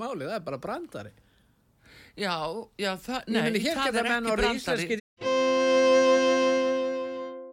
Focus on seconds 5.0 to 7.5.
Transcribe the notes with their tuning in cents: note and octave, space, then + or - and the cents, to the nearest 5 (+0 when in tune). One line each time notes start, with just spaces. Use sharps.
C4 +0 F4 +0 C5 +0